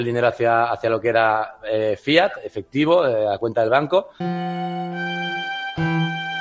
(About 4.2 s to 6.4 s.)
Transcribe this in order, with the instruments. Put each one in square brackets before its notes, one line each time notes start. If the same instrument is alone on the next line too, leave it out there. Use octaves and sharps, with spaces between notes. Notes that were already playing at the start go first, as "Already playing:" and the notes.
Already playing: [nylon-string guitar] F3 [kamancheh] F#5
[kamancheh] G5
[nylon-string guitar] E3 [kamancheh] G5